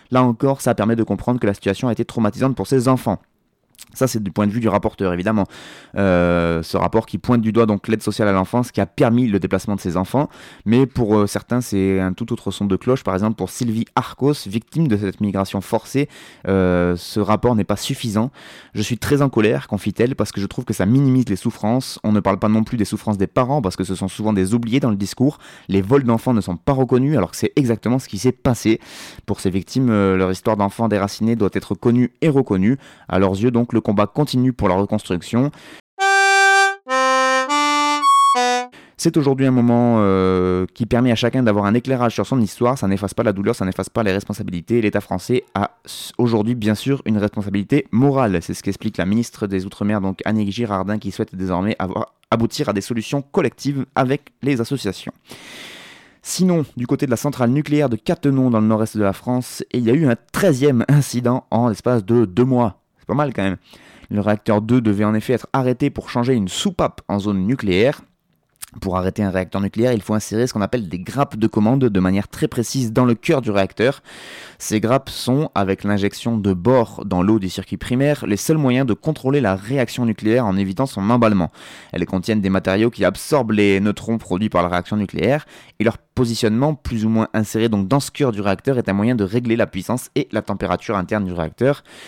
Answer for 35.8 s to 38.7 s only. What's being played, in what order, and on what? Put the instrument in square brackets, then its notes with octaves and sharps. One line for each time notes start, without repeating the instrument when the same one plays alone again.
[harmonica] G4
C4
D4
C#6
B3